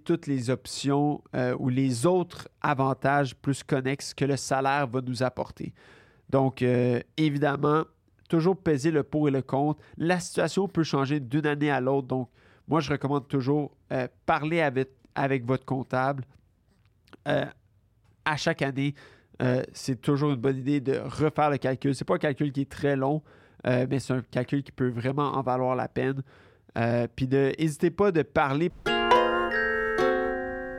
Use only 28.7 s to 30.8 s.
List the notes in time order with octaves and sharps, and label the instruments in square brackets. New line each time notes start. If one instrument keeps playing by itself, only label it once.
[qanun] A#3 G#4 [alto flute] F4 [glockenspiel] F6 G#6 F7
[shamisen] B4 [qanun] C5 D#5
[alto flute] A4 [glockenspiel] G6 G#6 A#6
[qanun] C4 F#4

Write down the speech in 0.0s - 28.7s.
toutes les options ou les autres avantages plus connexes que le salaire va nous apporter. Donc, évidemment, toujours peser le pour et le contre. La situation peut changer d'une année à l'autre. Donc, moi, je recommande toujours parler avec, avec votre comptable à chaque année. Euh, c'est toujours une bonne idée de refaire le calcul. C'est pas un calcul qui est très long, euh, mais c'est un calcul qui peut vraiment en valoir la peine. Euh, puis n'hésitez pas de parler